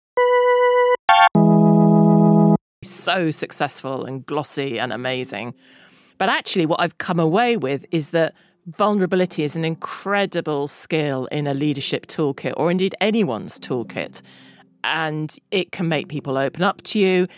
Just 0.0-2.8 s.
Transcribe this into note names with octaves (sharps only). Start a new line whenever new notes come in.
B4
F5 G5 A5 C#6
E3 G#3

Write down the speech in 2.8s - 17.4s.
so successful and glossy and amazing. But actually, what I've come away with is that vulnerability is an incredible skill in a leadership toolkit, or indeed anyone's toolkit. And it can make people open up to you.